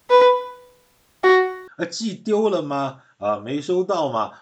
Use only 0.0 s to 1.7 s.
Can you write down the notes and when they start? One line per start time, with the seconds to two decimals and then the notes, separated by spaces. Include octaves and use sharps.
0.10 B4
1.24 F#4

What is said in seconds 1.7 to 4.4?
啊，寄丢了吗？啊，没收到吗？